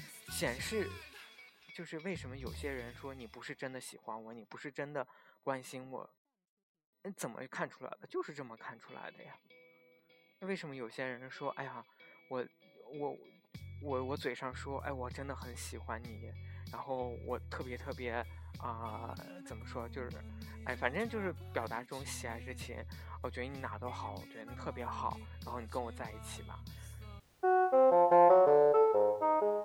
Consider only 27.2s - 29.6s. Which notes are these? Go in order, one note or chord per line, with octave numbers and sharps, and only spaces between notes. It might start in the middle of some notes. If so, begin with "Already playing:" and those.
F#4
C4
F3
F3
F#3
D3
A4
G#2
D#4
G#3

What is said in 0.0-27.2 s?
显示，就是为什么有些人说你不是真的喜欢我，你不是真的关心我。你怎么看出来的？就是这么看出来的呀。那为什么有些人说：“哎呀，我我我我嘴上说，哎，我真的很喜欢你，然后我特别特别啊，怎么说？就是哎，反正就是表达这种喜爱之情。我觉得你哪都好，我觉得你特别好，然后你跟我在一起吧。